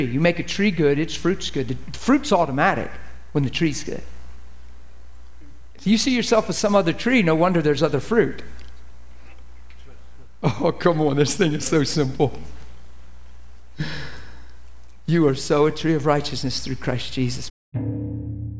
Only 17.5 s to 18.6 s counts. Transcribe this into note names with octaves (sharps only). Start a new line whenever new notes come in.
D#1 A2 C4 D4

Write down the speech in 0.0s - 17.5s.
You make a tree good, its fruit's good. The fruit's automatic when the tree's good. If you see yourself as some other tree, no wonder there's other fruit. Oh, come on, this thing is so simple. You are so a tree of righteousness through Christ Jesus.